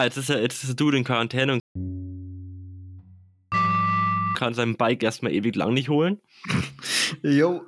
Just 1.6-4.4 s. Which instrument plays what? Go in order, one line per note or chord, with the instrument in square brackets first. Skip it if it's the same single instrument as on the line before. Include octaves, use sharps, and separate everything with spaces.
[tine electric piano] F#2
[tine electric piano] G#2 F3 G3 [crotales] D6 B6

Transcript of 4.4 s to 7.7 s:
kann sein Bike erstmal ewig lang nicht holen. Jo,